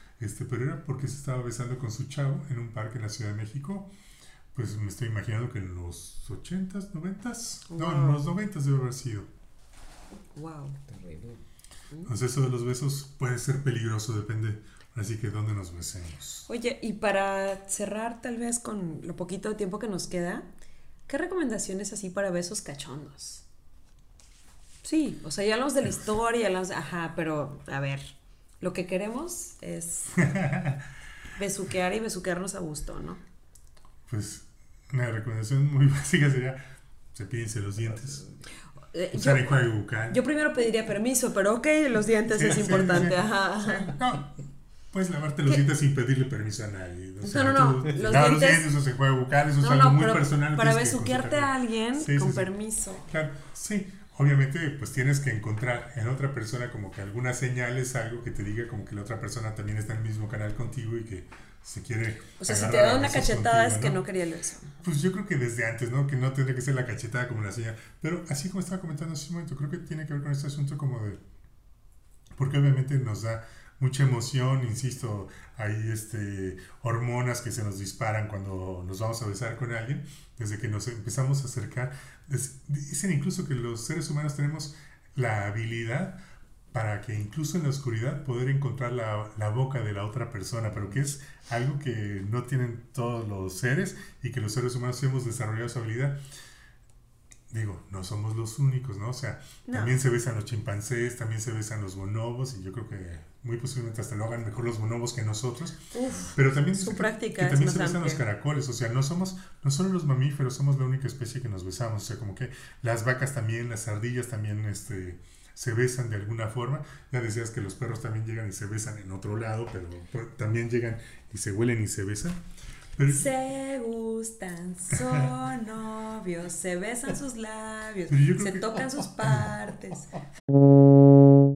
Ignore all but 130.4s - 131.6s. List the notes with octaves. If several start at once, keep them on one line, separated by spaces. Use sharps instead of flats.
C#3